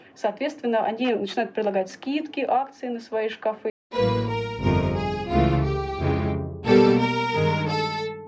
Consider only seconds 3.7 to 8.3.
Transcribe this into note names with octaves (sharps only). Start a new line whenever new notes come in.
A1 A2 F#3 A#3 B4
A#4
G1 F2 C3 F3 A#4
G#4
C#2 C#3 E3 A3 F4
G4
F2 C#3 E3 G#3
B1 B2 G3 A#3 A4
A#4
G2 D#3 G#3
A4